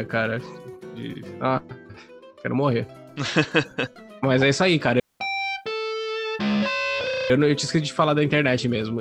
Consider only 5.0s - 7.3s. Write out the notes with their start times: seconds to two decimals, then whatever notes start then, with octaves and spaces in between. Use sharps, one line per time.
5.21 G5
5.66 A4
6.40 G#3 F4
6.62 C#5 C6
7.01 B4 C5